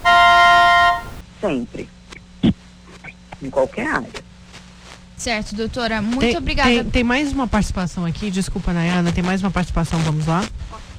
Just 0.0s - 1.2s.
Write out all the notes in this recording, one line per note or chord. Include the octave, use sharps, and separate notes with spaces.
F5 A#5 C6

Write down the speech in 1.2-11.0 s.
Sempre. Em qualquer área. Certo, doutora. Muito tem, obrigada. Tem, tem, mais uma participação aqui, desculpa, Nayana, tem mais uma participação, vamos lá?